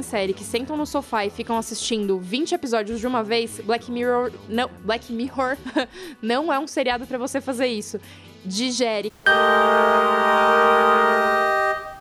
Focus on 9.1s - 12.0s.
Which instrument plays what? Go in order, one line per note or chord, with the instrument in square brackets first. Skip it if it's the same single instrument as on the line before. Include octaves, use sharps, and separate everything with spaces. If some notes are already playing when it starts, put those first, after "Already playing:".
[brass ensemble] G#3 A3 A#4 [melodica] G4 D#5 [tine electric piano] G6